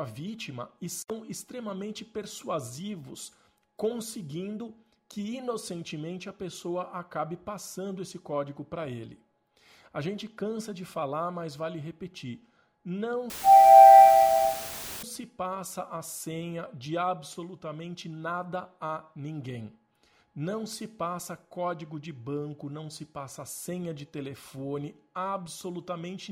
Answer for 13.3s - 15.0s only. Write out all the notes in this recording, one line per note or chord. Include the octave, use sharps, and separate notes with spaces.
E5 G5